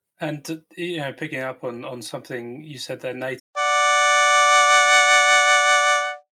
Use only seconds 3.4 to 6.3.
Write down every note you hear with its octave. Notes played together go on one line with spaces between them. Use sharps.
D5 F#5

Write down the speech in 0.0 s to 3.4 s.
And you know, picking up on, on something you said there, Nath.